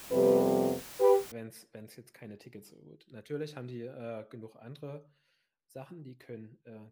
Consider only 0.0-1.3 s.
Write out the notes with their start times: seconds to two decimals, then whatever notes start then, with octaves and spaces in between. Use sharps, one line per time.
0.11 F2 C3 G3 B3 G4 B4
1.00 G4 B4